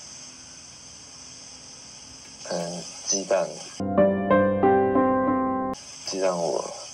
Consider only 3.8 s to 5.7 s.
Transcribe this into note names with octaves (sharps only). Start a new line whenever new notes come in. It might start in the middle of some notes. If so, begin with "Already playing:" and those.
Already playing: G2 C4 F5
G3 D5
G2 C5
C4 G4
C4
C4